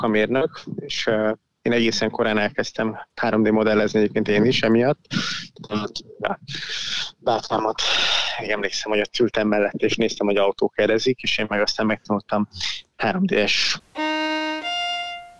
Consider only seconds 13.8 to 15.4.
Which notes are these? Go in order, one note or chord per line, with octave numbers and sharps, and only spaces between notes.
D#4
F5